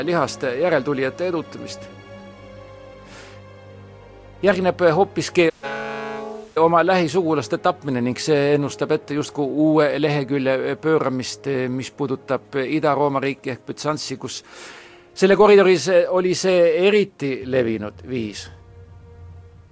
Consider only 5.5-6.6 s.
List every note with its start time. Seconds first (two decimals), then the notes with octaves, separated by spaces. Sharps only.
5.64 G#2 C#3 A3 C#4 G#4 B4